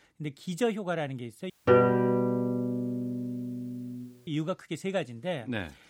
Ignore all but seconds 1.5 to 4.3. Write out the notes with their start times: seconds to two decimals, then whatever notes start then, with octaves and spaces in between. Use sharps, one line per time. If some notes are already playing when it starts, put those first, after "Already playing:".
1.67 B2 G3 G4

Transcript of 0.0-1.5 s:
근데 기저 효과라는 게 있어요.